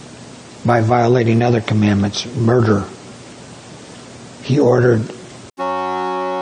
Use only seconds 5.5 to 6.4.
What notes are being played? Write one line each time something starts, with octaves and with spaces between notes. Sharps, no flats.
F#3 C#4 F#4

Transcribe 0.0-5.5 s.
by violating other commandments, murder. He ordered